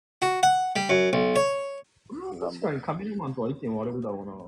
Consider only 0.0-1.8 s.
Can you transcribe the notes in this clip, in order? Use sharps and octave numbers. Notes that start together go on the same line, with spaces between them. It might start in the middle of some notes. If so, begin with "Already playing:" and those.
F#4
F#5
G3
F#2
B1
C#5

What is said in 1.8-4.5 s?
これは確かにカメラマンとは意見割れるだろうな。